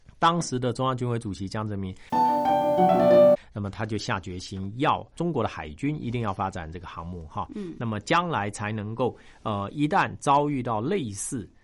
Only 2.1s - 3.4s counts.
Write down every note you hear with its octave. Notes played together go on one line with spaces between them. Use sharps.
B3 A5
D4
D4 G5
D4
F#3 F#5
E5
B2
D5
B2 D5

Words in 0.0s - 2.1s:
当时的中央军委主席江泽民，